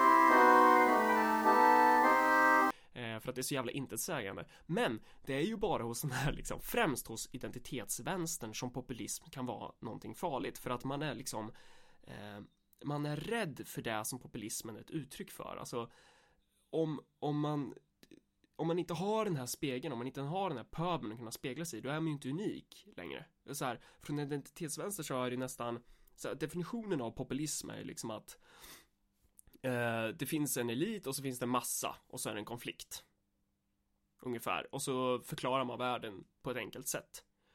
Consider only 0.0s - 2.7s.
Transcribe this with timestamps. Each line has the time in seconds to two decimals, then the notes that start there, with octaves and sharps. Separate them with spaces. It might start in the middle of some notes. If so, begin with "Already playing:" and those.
Already playing: C4 E4 G4 C5 C6
0.29 B3 D#4 F#4
0.87 A3 D#4 G4 B4 B5
1.09 G5
1.15 A4 A5
1.44 B3 D#4 G4 A4 A5
2.03 C4 D#4 G4 C5 C6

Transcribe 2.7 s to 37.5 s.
eh, För att det är så jävla intetsägande. Men det är ju bara hos den här liksom Främst hos identitetsvänstern som populism kan vara någonting farligt För att man är liksom eh, Man är rädd för det som populismen är ett uttryck för. Alltså Om, om man om man inte har den här spegeln, om man inte har den här pöbeln att kunna spegla sig i, då är man ju inte unik längre. Så här, från identitetsvänster så är det nästan, så här, definitionen av populism är ju liksom att eh, det finns en elit och så finns det en massa och så är det en konflikt. Ungefär, och så förklarar man världen på ett enkelt sätt.